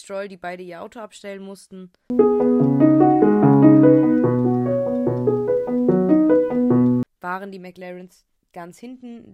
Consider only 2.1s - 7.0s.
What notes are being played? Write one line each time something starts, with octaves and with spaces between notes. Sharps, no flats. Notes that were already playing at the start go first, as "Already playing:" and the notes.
Already playing: B3
G#4
B3
C#3
D#4
F#4
G#3
C#3
D#4
B4
B3
B2
F#4
C#5
B3
B2
G#4
B4
B3
F#3
D#4
B4
B3
B2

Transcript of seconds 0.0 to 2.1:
Stroll, die beide ihr Auto abstellen mussten,